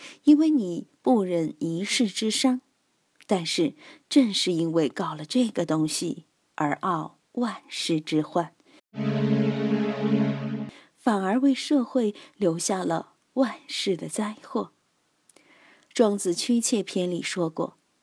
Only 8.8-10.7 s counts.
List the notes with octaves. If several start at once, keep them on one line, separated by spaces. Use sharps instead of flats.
C#3 G#3 A3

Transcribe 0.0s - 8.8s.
因为你不忍一世之伤，但是正是因为搞了这个东西而傲万世之患，